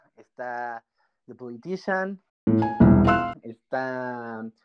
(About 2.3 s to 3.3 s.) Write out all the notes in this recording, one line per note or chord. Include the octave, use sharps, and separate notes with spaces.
A2
G#5
E1 C2 E4
F5 C6 E6 F#6